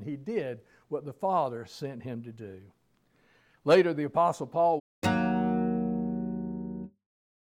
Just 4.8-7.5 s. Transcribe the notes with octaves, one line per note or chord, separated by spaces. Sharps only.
D#2 F#3 A#3